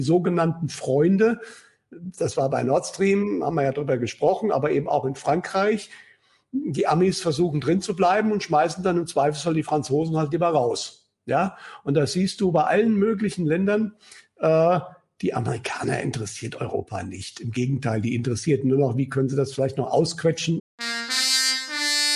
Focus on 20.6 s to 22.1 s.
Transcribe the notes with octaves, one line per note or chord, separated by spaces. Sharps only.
A#3
C4
D4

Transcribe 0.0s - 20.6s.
sogenannten Freunde, das war bei Nord Stream, haben wir ja drüber gesprochen, aber eben auch in Frankreich, die Amis versuchen drin zu bleiben und schmeißen dann im Zweifelsfall die Franzosen halt lieber raus. Ja, und das siehst du bei allen möglichen Ländern. Äh, die Amerikaner interessiert Europa nicht. Im Gegenteil, die interessiert nur noch, wie können sie das vielleicht noch ausquetschen